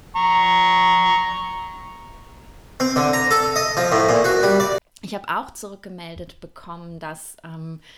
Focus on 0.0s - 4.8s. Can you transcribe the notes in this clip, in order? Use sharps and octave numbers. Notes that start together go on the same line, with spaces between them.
A#5 C#6
C4
D3
A#5
A4
D#5
F3
A2
A#2
F#4
G3
D5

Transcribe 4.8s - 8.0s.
ich habe auch zurückgemeldet bekommen, dass, ähm,